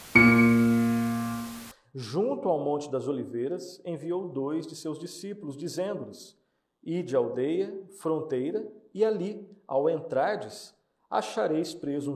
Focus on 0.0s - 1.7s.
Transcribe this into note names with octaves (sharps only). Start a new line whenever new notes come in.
A#2 C#7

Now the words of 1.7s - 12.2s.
junto ao Monte das Oliveiras, enviou dois de seus discípulos, dizendo-lhes: Ide aldeia, fronteira, e ali, ao entrardes, achareis preso um